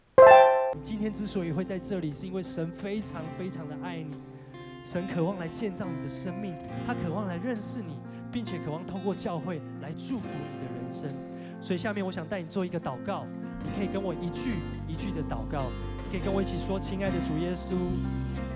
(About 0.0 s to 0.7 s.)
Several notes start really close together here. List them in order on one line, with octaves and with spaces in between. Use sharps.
C5 E5 A5 G5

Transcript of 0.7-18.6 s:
你今天之所以会在这里，是因为神非常非常的爱你，神渴望来建造你的生命，他渴望来认识你，并且渴望透过教会来祝福你的人生。所以下面我想带你做一个祷告，你可以跟我一句一句的祷告。可以跟我一起说：“亲爱的主耶稣，